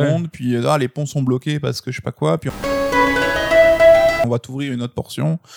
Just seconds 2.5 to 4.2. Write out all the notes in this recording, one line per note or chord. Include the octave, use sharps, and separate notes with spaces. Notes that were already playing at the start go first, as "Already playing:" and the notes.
Already playing: G2
C#4 C#5
C#4 B4
C#5
B4
E4 C#5
D#5
E4 E5
E4 E5
G5
E5